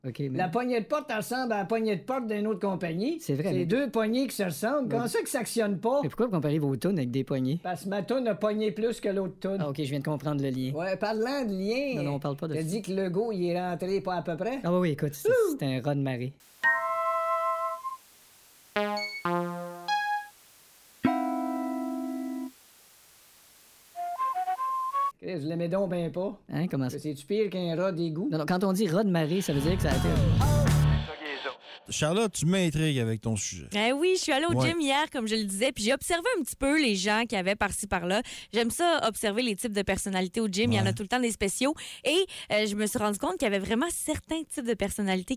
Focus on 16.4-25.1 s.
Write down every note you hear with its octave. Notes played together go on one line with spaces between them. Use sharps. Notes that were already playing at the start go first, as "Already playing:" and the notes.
E5 A#5 C6 G6 A#6
G#3
C#7
F3
G#5
C4 D#4 E4 F5 F#5
F5
C6
F#5
F#5
C6
C#6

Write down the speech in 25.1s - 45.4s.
Chris, je l'aimais donc ben pas. Hein, comment ça? C'est-tu pire qu'un rat d'égout? Non, non, quand on dit rat de marée, ça veut dire que ça a été. Charlotte, tu m'intrigues avec ton sujet. Eh oui, je suis allée au Ouais. gym hier, comme je le disais, puis j'ai observé un petit peu les gens qui avaient par-ci par-là. J'aime ça, observer les types de personnalités au gym. Il y en a tout le temps des spéciaux. Et euh, je me suis rendu compte qu'il y avait vraiment certains types de personnalités